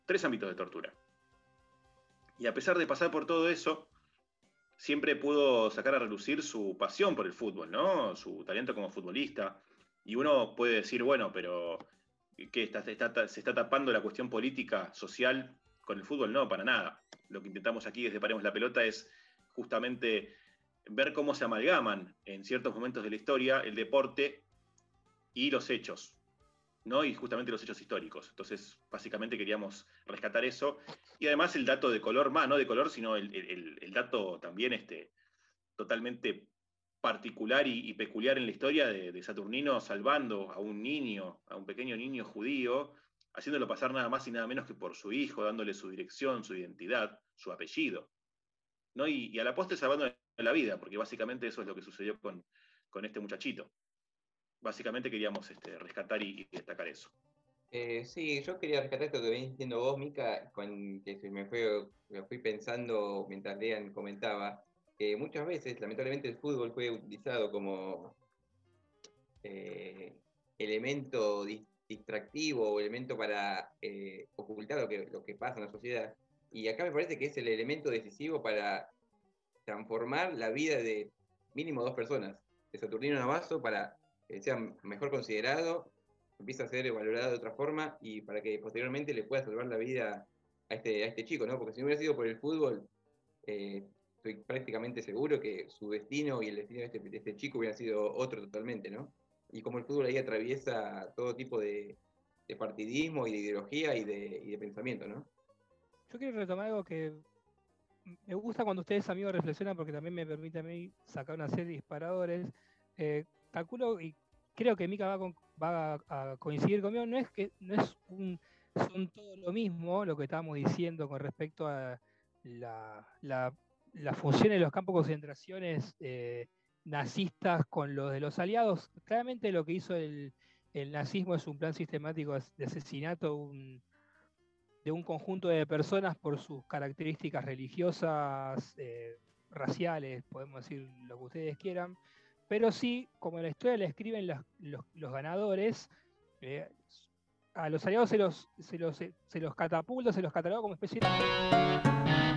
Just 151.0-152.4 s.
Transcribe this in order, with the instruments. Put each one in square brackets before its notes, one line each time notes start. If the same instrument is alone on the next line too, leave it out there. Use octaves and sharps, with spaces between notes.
[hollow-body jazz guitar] C2 F#5 [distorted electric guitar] F#4 C#5
[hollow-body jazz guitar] B4
D3 F5
C#3 A3 C#4
[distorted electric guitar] D#3 B3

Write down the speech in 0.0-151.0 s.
Tres ámbitos de tortura. Y a pesar de pasar por todo eso, siempre pudo sacar a relucir su pasión por el fútbol, ¿no? Su talento como futbolista. Y uno puede decir, bueno, pero ¿qué se está tapando la cuestión política, social con el fútbol no, para nada. Lo que intentamos aquí desde Paremos la Pelota es justamente ver cómo se amalgaman en ciertos momentos de la historia el deporte y los hechos, ¿no? Y justamente los hechos históricos. Entonces, básicamente queríamos rescatar eso. Y además el dato de color, más no de color, sino el, dato también este, totalmente particular y, peculiar en la historia de, Saturnino salvando a un niño, a un pequeño niño judío, haciéndolo pasar nada más y nada menos que por su hijo, dándole su dirección, su identidad, su apellido. ¿no? Y, a la postre salvando la vida, porque básicamente eso es lo que sucedió con, con este muchachito. Básicamente queríamos este, rescatar y, destacar eso. Eh, sí, yo quería rescatar esto que venís diciendo vos, Mica, con, que me fue, lo fui pensando mientras Lean comentaba, que muchas veces, lamentablemente, el fútbol fue utilizado como eh, elemento distractivo o elemento para eh, ocultar lo que, lo que pasa en la sociedad. Y acá me parece que es el elemento decisivo para transformar la vida de mínimo dos personas, de Saturnino Navazo, para que sea mejor considerado, empiece a ser valorado de otra forma y para que posteriormente le pueda salvar la vida a este, a este chico, ¿no? Porque si no hubiera sido por el fútbol, eh, estoy prácticamente seguro que su destino y el destino de este, de este chico hubiera sido otro totalmente, ¿no? y cómo el fútbol ahí atraviesa todo tipo de, partidismo y de ideología y de, pensamiento, ¿no? Yo quiero retomar algo que me gusta cuando ustedes amigos reflexionan porque también me permite a mí sacar una serie de disparadores. Eh, calculo y creo que Mika va, a, coincidir conmigo, no es que no es un, son todo lo mismo lo que estábamos diciendo con respecto a la, función de los campos de concentraciones eh, nazistas con los de los aliados. Claramente lo que hizo el, nazismo es un plan sistemático de asesinato de un conjunto de personas por sus características religiosas, eh, raciales, podemos decir lo que ustedes quieran, pero sí, como la historia le escriben los, ganadores, eh, a los aliados se los, se los, se los catapulta, se los cataloga como especie